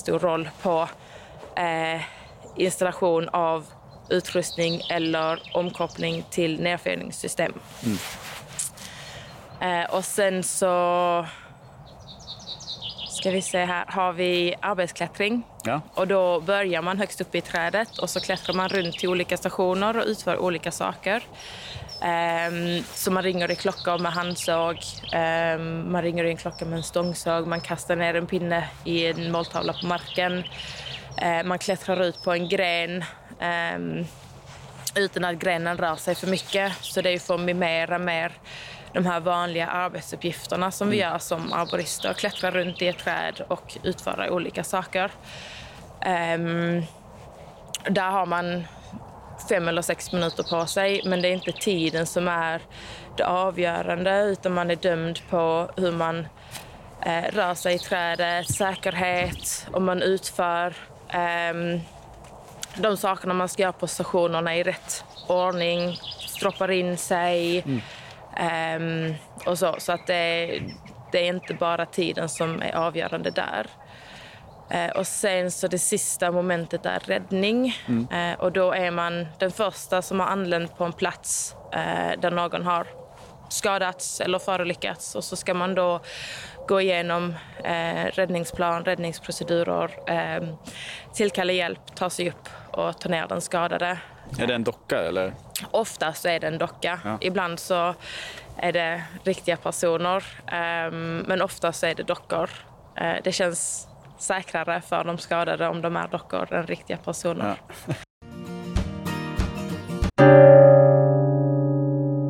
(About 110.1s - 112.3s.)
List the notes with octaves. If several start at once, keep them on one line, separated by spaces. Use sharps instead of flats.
C#3 D4 G4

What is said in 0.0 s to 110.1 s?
stor roll på eh, installation av utrustning eller omkoppling till nedfyrningssystem. Eh, och sen så ska vi se här, har vi arbetsklättring. Ja. Och då börjar man högst upp i trädet och så klättrar man runt till olika stationer och utför olika saker. Ehm, så man ringer i klockor med handsåg, ehm, man ringer i en klocka med en stångsåg, man kastar ner en pinne i en måltavla på marken. Eh, man klättrar ut på en gren ehm, utan att grenen rör sig för mycket. Så det är för att mimera mer de här vanliga arbetsuppgifterna som vi gör som arborister. Klättra runt i ett träd och utföra olika saker. Ehm, där har man fem eller sex minuter på sig, men det är inte tiden som är det avgörande, utan man är dömd på hur man eh, rör sig i trädet, säkerhet, om man utför ehm, de sakerna man ska göra på stationerna i rätt ordning, stroppar in sig ehm, och så. Så att det, det är inte bara tiden som är avgörande där. Eh, och sen så det sista momentet är räddning. Eh, och då är man den första som har anlänt på en plats eh, där någon har skadats eller förolyckats. Och så ska man då gå igenom eh, räddningsplan, räddningsprocedurer, eh, tillkalla hjälp, ta sig upp och ta ner den skadade. Är det en docka eller? Oftast så är det en docka. Ja. Ibland så är det riktiga personer. ehm, men oftast så är det dockor. Eh, det känns säkrare för de skadade om de är dockor än riktiga personer. Ja.